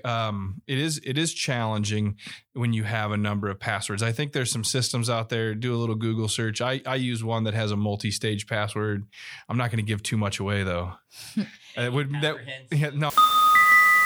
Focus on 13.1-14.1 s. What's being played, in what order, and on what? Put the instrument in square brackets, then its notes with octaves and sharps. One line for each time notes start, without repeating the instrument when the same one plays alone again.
[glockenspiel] D#6
B6
B6